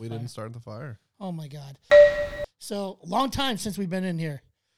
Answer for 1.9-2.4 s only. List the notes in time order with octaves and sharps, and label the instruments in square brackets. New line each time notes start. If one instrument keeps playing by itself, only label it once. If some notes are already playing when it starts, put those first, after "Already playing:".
[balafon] D5